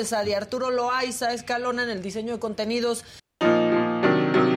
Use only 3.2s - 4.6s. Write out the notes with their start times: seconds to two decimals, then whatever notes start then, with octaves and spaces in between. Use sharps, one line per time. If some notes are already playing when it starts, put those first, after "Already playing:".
3.41 A#2 F3 D#4
3.72 A#2 F3
4.03 C3 D#3 F#3 D4
4.34 C3 D#3 F#3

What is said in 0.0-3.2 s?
Sadi Arturo Loaiza Escalona en el diseño de contenidos